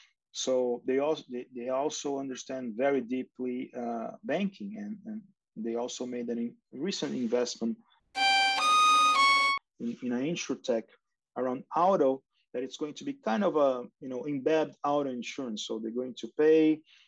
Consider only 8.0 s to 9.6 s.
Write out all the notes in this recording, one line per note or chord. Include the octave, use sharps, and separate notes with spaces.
G5
D#6
C#6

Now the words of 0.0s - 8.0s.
So they also they, they also understand very deeply uh, banking, and, and they also made a in, recent investment